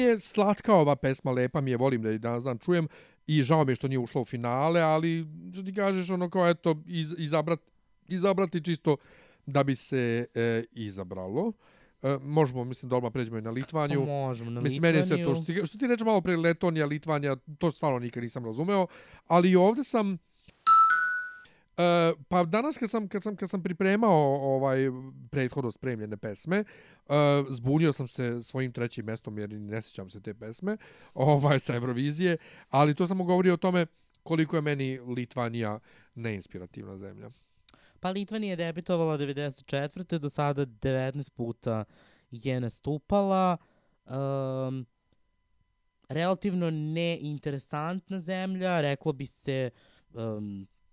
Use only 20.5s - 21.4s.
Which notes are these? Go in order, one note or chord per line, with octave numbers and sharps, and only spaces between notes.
E6
F#6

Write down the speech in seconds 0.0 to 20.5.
je slatka ova pesma, lepa mi je, volim da je danas dan čujem i žao mi je što nije ušla u finale, ali što ti kažeš, ono kao, eto, iz, izabrat, izabrati čisto da bi se e, izabralo. E, možemo, mislim, da odmah pređemo i na Litvaniju. Pa možemo na Mislim, meni je sve to što ti, što ti reče malo pre Letonija, Litvanija, to stvarno nikad nisam razumeo, ali i ovde sam,